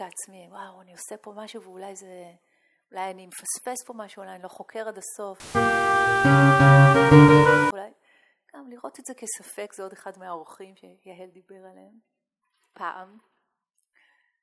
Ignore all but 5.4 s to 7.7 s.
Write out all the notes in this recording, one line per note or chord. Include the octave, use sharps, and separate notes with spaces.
A#2 A#3 G4
C#3 C#4
C#3 C#4
C#3 C#4 A#4
D3 D4 A#4
D3 D4 A#4
B4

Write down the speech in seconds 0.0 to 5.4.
העצמי, וואו, אני עושה פה משהו ואולי זה, אולי אני מפספס פה משהו, אולי אני לא חוקר עד הסוף,